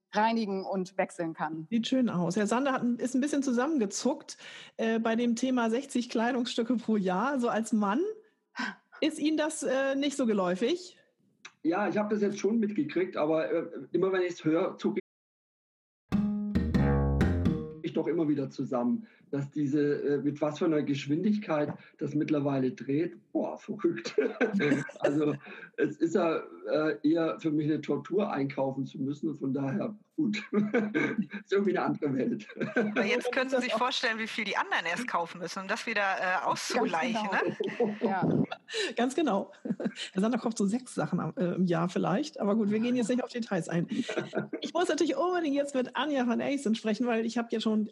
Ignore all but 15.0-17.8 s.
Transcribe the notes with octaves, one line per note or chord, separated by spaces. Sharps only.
G#3
D#2
C#2
F2
D#3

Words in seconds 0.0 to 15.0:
reinigen und wechseln kann. Sieht schön aus. Herr Sander hat, ist ein bisschen zusammengezuckt äh, bei dem Thema 60 Kleidungsstücke pro Jahr. So als Mann, ist Ihnen das äh, nicht so geläufig? Ja, ich habe das jetzt schon mitgekriegt, aber äh, immer wenn ich es höre, zucke